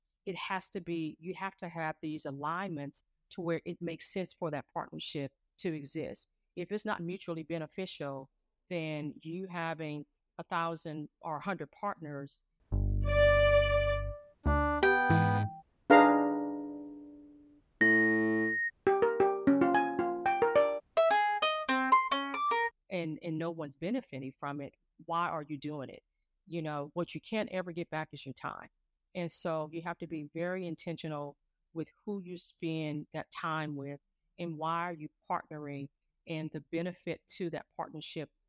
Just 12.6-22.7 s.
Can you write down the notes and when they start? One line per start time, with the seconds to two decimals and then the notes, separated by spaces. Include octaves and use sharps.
12.72 G1
13.08 D5
14.46 D2 D4
14.83 B3 G4 G5
15.10 G#2 E3
15.90 D4 D#4 G#4 B4 F5 A#5
17.81 A2 A#6
18.87 G4
19.02 A#4
19.20 G4
19.47 C#4
19.61 F4
19.75 G#5
19.99 F4
20.26 G5
20.42 A#4
20.56 D5
20.97 E5
21.11 G#4
21.42 D#5
21.69 C4
21.92 C6
22.11 C#4
22.34 D6
22.51 A#4